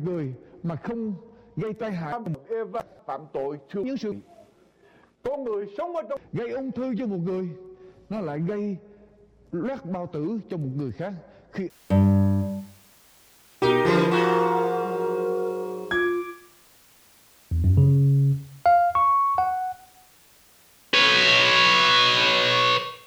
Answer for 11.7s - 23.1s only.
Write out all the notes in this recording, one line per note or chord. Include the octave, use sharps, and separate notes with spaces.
G2
B2 D#4 G4 A#4
D3 E3 F3 G3 G#3
G#2 F4 F#4
F#3
F4 D6 G#6
E2
F#2
C#3
F5
C#6
F#5
B4 C#5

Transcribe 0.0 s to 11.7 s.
người mà không gây tai hại. Một Eva phạm tội thương những sự con người sống ở trong gây ung thư cho một người nó lại gây loét bao tử cho một người khác khi